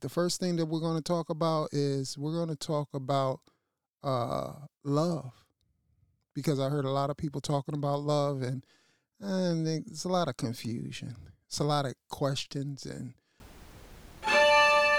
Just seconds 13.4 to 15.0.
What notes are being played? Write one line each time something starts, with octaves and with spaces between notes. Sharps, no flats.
D5 A5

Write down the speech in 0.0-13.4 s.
The first thing that we're going to talk about is we're going to talk about uh, love because I heard a lot of people talking about love and and it's a lot of confusion. It's a lot of questions and